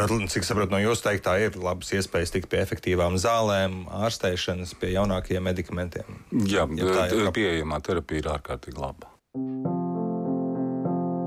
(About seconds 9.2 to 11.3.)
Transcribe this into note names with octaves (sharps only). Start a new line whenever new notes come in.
C3
F3
A3
C3
C3
F3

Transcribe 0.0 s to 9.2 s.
cik saprotu no jūsu teiktā, ir labas iespējas tikt pie efektīvām zālēm, ārstēšanas, pie jaunākajiem medikamentiem. Jā, ja ir pieejamā terapija ir ārkārtīgi laba.